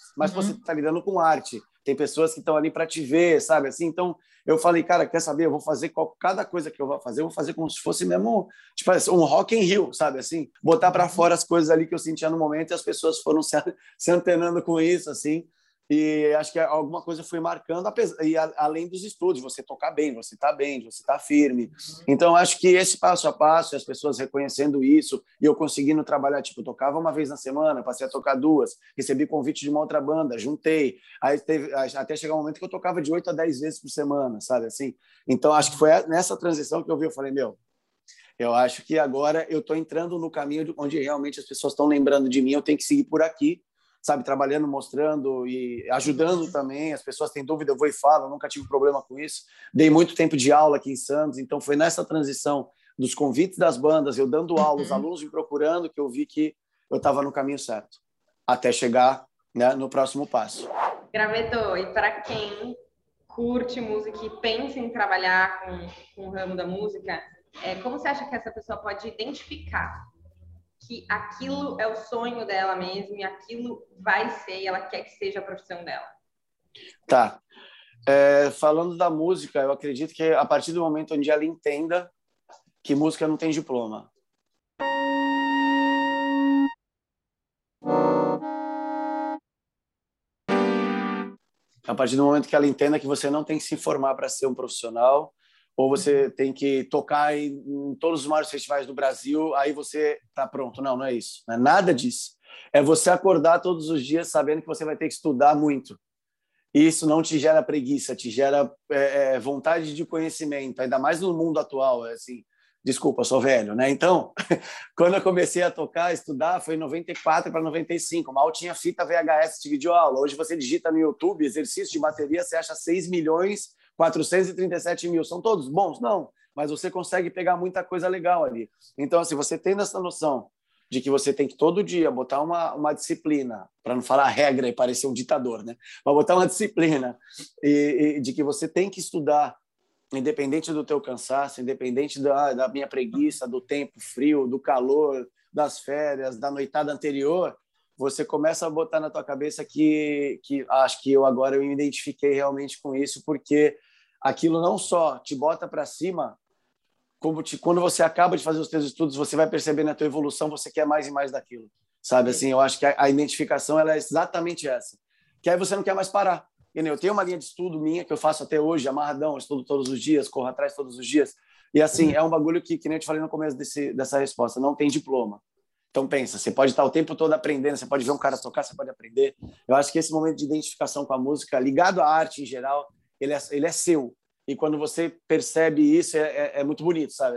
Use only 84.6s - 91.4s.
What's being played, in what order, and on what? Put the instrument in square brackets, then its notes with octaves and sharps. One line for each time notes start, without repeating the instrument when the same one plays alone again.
[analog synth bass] C#4 [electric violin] A#5
[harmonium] D#3 F#3 B3 D4
C#4 D#4
[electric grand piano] G3 A#3 B3 D4 G4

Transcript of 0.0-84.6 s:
mas uhum. você está lidando com arte tem pessoas que estão ali para te ver, sabe? Assim, então eu falei, cara, quer saber? Eu vou fazer qual, cada coisa que eu vou fazer, eu vou fazer como se fosse mesmo, tipo, um rock in Rio, sabe? Assim, botar para fora as coisas ali que eu sentia no momento e as pessoas foram se, se antenando com isso, assim. E acho que alguma coisa foi marcando, e além dos estudos, você tocar bem, você está bem, você está firme. Então, acho que esse passo a passo, as pessoas reconhecendo isso, e eu conseguindo trabalhar, tipo, tocava uma vez na semana, passei a tocar duas, recebi convite de uma outra banda, juntei, aí teve, até chegar um momento que eu tocava de oito a dez vezes por semana, sabe assim? Então, acho que foi nessa transição que eu vi, eu falei, meu, eu acho que agora eu estou entrando no caminho onde realmente as pessoas estão lembrando de mim, eu tenho que seguir por aqui, sabe, trabalhando, mostrando e ajudando também. As pessoas têm dúvida, eu vou e falo, nunca tive problema com isso. Dei muito tempo de aula aqui em Santos, então foi nessa transição dos convites das bandas, eu dando aula, uhum. os alunos me procurando, que eu vi que eu estava no caminho certo, até chegar né, no próximo passo. Graveto, e para quem curte música e pensa em trabalhar com, com o ramo da música, é, como você acha que essa pessoa pode identificar que aquilo é o sonho dela mesmo e aquilo vai ser, e ela quer que seja a profissão dela. Tá. É, falando da música, eu acredito que a partir do momento onde ela entenda que música não tem diploma,